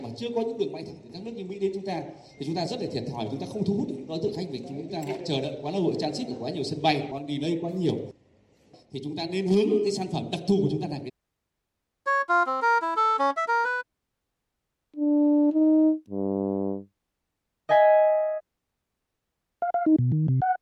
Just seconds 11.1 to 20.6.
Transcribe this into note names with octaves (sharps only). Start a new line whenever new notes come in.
C#5
F4
C4
A#4
E4
A4
C#4
E5
A#4
B4
D4
D#4
G2
D#5 E5 G#5 G#6 B6
F5
F5
D#4
B2
D#3
C3
F#5